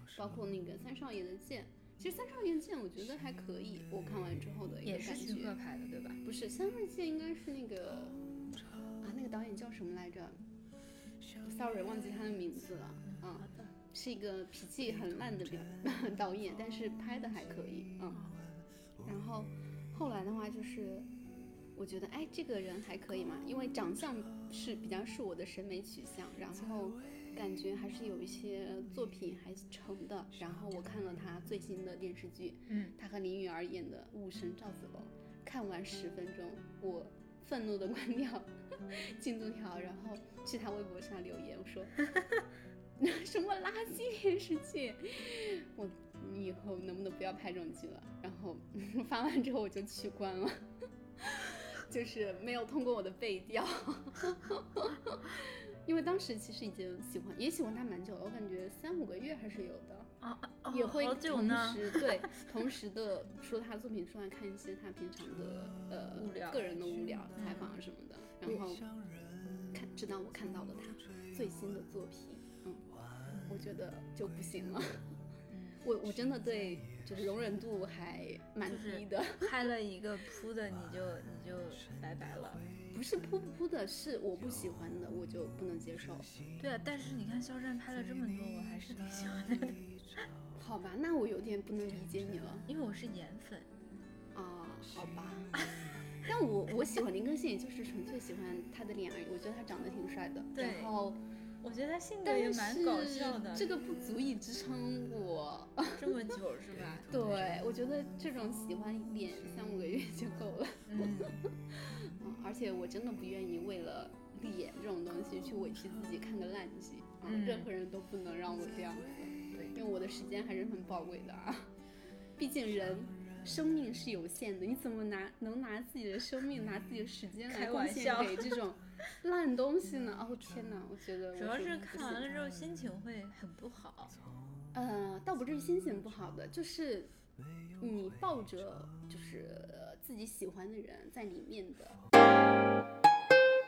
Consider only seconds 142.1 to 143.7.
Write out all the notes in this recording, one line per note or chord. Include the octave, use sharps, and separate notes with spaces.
G#2 A#3 C#4 G4
G#5
C5